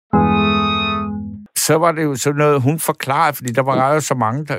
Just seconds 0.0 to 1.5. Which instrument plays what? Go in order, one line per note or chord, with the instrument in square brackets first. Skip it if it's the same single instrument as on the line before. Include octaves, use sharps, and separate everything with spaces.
[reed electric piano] E2 G2 B3 [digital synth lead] G#3 [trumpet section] A3 D#6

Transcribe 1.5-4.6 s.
så var det jo sådan noget, hun forklarede, fordi der var jo så mange, der,